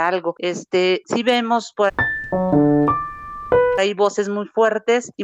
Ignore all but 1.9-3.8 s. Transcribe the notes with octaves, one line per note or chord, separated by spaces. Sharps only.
A6
F#3
D3
D6
B4